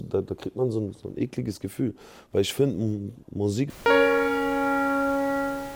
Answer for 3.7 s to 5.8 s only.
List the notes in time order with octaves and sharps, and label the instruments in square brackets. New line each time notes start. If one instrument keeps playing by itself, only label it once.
[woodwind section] C#4 [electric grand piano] A#4 C#5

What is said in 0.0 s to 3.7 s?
du, da, da kriegt man so ein, so ein ekliges Gefühl. Weil ich finde, Musik